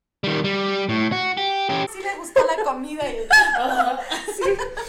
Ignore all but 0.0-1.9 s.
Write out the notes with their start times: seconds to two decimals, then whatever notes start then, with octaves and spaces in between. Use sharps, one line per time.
0.24 D#3 G3
0.44 G3
0.89 A2
1.12 F#4
1.37 G4
1.69 C#4 G4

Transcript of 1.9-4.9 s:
sí le gustó la comida. Y... sí.